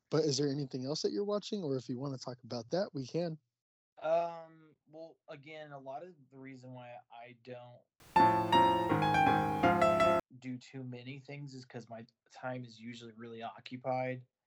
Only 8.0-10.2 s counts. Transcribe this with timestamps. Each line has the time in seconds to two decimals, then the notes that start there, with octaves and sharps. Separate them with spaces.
8.16 A2 F3 A5
8.52 A2 F3 A#5
8.89 G#2 D#3
9.02 G#5
9.14 G5
9.26 G#2 D#3 G#5
9.63 G#2 F3 F5
9.82 E5
10.00 F3 E5